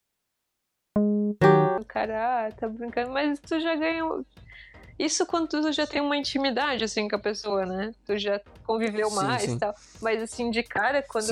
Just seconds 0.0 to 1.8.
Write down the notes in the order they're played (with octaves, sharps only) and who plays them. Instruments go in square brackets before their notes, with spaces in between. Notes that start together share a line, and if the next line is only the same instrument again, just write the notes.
[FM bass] G#3
[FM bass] D#3 [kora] F#3 G4